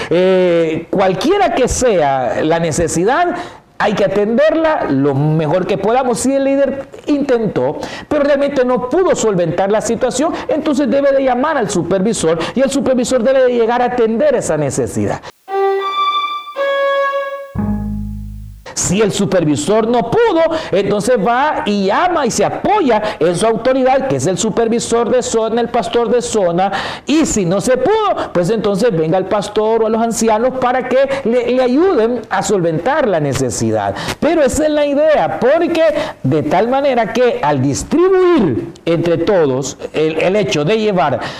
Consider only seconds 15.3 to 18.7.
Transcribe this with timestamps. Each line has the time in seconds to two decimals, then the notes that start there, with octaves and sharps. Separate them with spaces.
15.49 G4
15.82 D6
16.56 C#5
17.55 G#1 G#3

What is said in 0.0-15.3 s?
Eh, cualquiera que sea la necesidad, hay que atenderla lo mejor que podamos. Si el líder intentó, pero realmente no pudo solventar la situación, entonces debe de llamar al supervisor y el supervisor debe de llegar a atender esa necesidad.